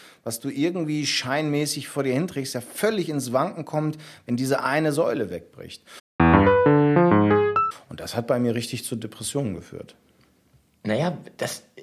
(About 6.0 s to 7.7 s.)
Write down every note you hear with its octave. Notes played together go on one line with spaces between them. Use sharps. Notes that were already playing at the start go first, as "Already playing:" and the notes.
E2
G2
B4
D3
F3
G#2
G#4
E6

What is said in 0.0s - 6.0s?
was du irgendwie scheinmäßig vor dir hinträgst, ja völlig ins Wanken kommt, wenn diese eine Säule wegbricht.